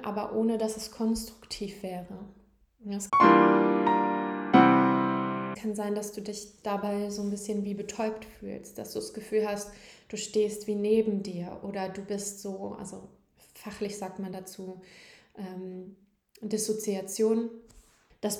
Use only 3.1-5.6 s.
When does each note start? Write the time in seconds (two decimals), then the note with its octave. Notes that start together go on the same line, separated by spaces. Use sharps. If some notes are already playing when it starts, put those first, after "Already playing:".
3.13 C#6
3.20 E3 G3 A#3 D4 F4 C6
3.87 A#5
4.54 C3 E3 G3 C4 F#5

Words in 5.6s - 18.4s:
kann sein, dass du dich dabei so ein bisschen wie betäubt fühlst, dass du das Gefühl hast, du stehst wie neben dir oder du bist so, also fachlich sagt man dazu, ähm, Dissoziation. Das